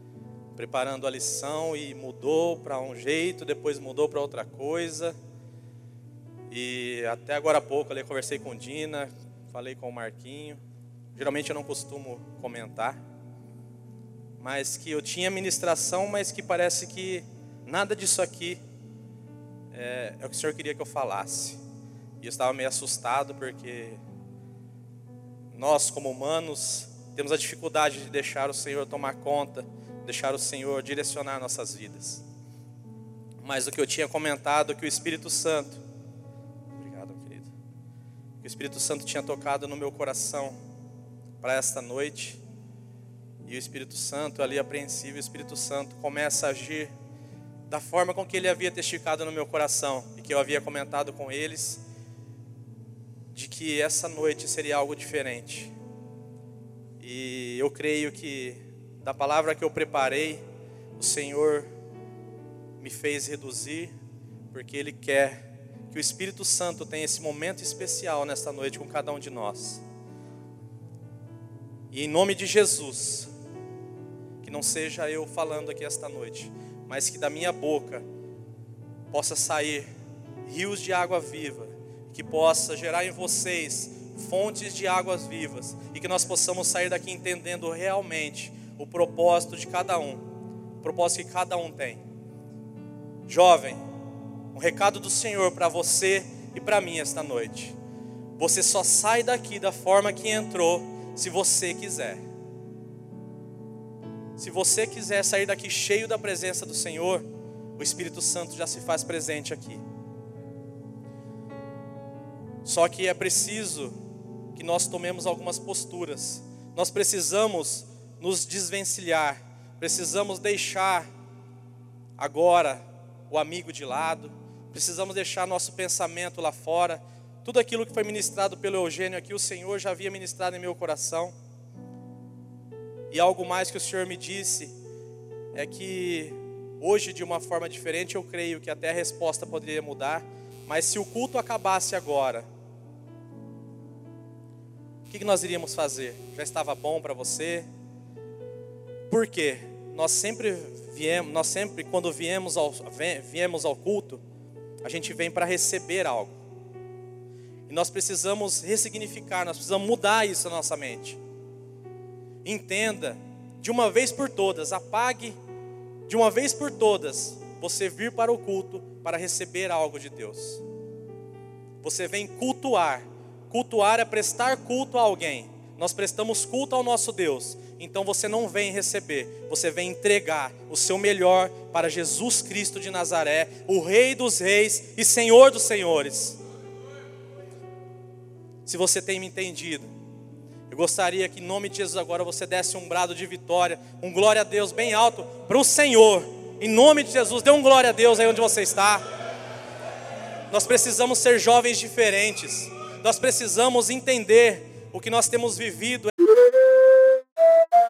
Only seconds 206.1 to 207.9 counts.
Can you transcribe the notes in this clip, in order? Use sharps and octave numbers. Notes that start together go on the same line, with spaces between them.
F4
A4
B4
C5
E5
F5